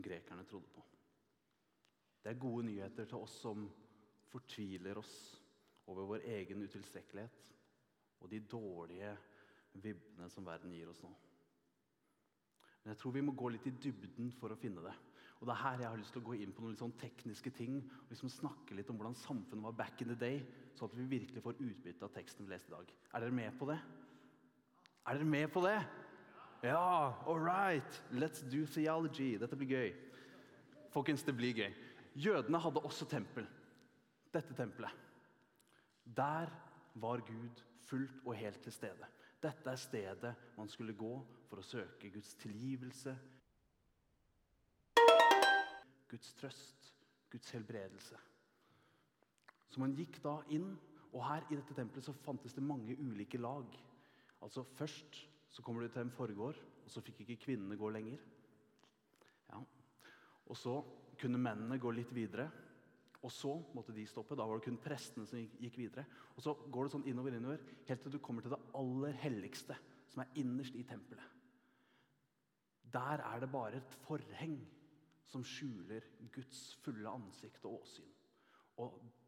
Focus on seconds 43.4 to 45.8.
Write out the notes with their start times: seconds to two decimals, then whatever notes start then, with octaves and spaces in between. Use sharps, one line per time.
44.97 A#4
45.08 E5
45.20 A#5
45.31 G4
45.42 G5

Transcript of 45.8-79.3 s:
Guds trøst, Guds helbredelse. Så man gikk da inn, og her i dette tempelet så fantes det mange ulike lag. Altså Først så kommer du til en forgård, og så fikk ikke kvinnene gå lenger. Ja. Og så kunne mennene gå litt videre. Og så måtte de stoppe. Da var det kun prestene som gikk videre. Og så går det sånn innover, innover, helt til du kommer til det aller helligste, som er innerst i tempelet. Der er det bare et forheng som skjuler Guds fulle ansikt og åsyn. Og